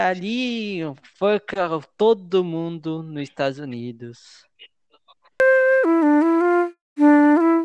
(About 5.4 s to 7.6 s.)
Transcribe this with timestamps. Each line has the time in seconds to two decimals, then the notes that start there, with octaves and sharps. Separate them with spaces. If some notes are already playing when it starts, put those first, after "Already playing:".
Already playing: C5
5.84 E4
6.02 D4
6.22 E4
6.41 F4
6.98 D4
7.37 F4
7.41 E4